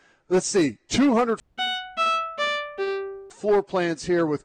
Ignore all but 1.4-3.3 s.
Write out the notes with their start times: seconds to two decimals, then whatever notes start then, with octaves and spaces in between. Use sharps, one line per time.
1.58 F#5
1.97 E5
2.38 D5
2.78 G4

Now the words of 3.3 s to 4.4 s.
floor plans here with